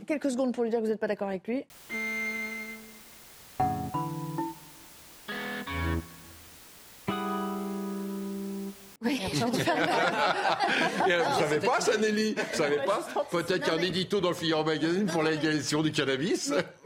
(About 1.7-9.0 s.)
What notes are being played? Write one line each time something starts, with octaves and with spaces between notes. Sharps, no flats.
A3 C7
F2 A2 C#3 F#5
D3 E3 B5
E4
G#3 B3
E2 C#3
G3 E4 G#4 F#5 D#6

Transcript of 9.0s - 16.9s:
Oui. vous ne savez pas ça, Nelly? Pas? Peut-être qu'un édito dans le Figaro Magazine pour la légalisation du cannabis.